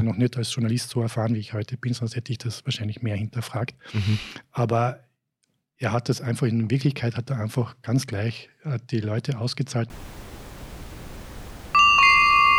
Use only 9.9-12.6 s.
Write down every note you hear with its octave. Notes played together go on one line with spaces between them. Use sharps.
D6 F7
C#6 C7